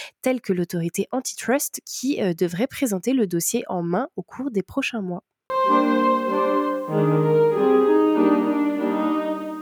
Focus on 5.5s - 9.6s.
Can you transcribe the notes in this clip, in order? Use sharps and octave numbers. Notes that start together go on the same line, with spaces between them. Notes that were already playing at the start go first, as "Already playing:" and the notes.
Already playing: C5
G3 A#3 D4
G3 D4 C5
D#3 G#3 D4
A#4
G3 C4 G#4
D#4
G3 A#3 D4
D4
G3 A#3 D4 D#4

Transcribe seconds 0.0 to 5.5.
tels que l'autorité antitrust, qui euh, devrait présenter le dossier en main au cours des prochains mois.